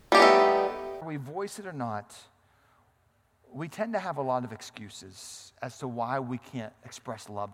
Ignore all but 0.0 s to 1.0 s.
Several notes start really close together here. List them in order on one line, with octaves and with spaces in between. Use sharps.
G3 G4 D#4 B3 A3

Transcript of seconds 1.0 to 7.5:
we voice it or not, we tend to have a lot of excuses as to why we can't express love